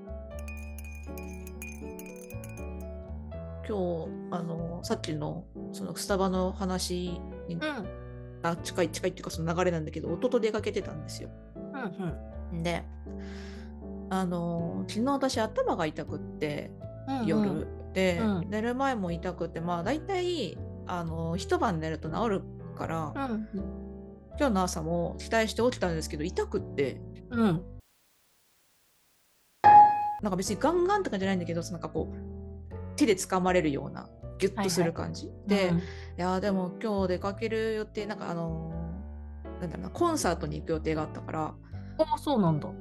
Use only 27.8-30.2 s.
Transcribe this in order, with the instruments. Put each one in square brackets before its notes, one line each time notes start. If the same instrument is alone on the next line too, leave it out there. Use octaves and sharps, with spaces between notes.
[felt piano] G#5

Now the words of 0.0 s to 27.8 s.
今日、あの、さっきの、そのスタバの話に、うん。あ、近い近いっていうかその流れなんだけど、夫と出かけてたんですよ。うん。で、あの、昨日私頭が痛くって、うん。夜。で、うん寝る前も痛くて、まあ大体、あの、一晩寝ると治るから、うん。今日の朝も期待して起きたんですけど、痛くって、うん。